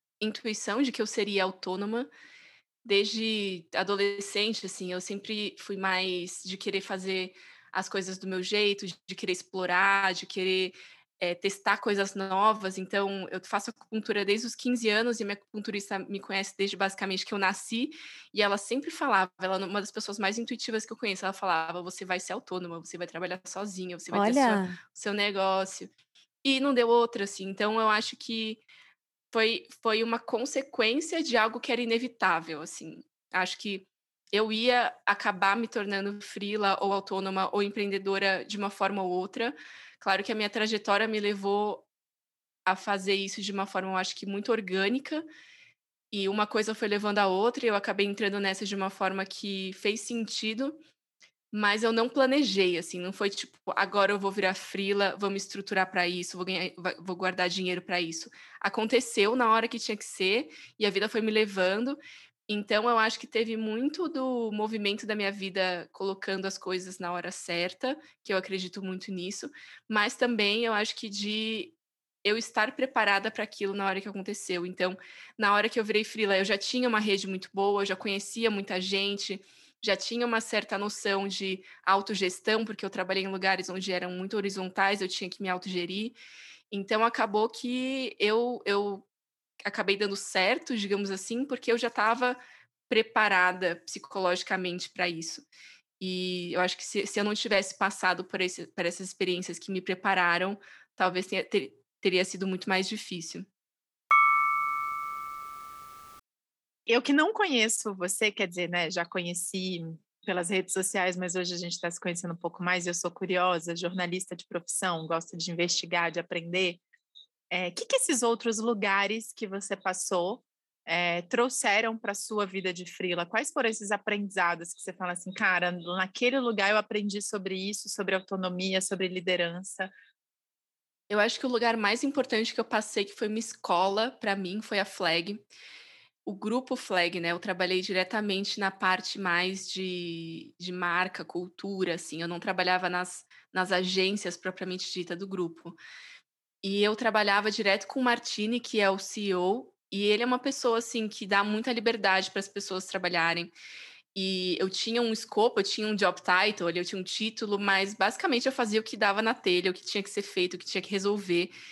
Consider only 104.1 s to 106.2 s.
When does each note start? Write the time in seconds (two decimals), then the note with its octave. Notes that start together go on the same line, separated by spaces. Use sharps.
104.11 D6 E6 C#7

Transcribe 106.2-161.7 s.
Eu que não conheço você, quer dizer, né, já conheci pelas redes sociais, mas hoje a gente está se conhecendo um pouco mais. Eu sou curiosa, jornalista de profissão, gosto de investigar, de aprender. O é, que, que esses outros lugares que você passou é, trouxeram para a sua vida de frila? Quais foram esses aprendizados que você fala assim, cara, naquele lugar eu aprendi sobre isso, sobre autonomia, sobre liderança? Eu acho que o lugar mais importante que eu passei, que foi uma escola para mim, foi a Flag. O grupo Flag, né? Eu trabalhei diretamente na parte mais de, de marca, cultura, assim. Eu não trabalhava nas, nas agências propriamente dita do grupo. E eu trabalhava direto com o Martini, que é o CEO, e ele é uma pessoa assim que dá muita liberdade para as pessoas trabalharem. E eu tinha um escopo, eu tinha um job title, eu tinha um título, mas basicamente eu fazia o que dava na telha, o que tinha que ser feito, o que tinha que resolver.